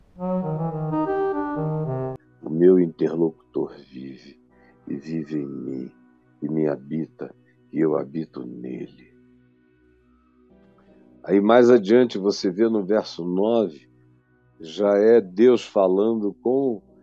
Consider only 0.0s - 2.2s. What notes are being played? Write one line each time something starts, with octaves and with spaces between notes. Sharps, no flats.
F#3
D#3
E3
D#3
D#4
G4
D4
D#3
C3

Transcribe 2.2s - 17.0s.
o meu interlocutor vive e vive em mim e me habita e eu habito nele. Aí mais adiante você vê no verso 9, já é Deus falando com